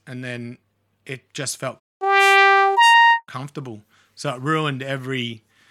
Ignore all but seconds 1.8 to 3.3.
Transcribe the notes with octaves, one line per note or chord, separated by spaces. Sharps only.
G4
A#5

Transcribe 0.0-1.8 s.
And then it just felt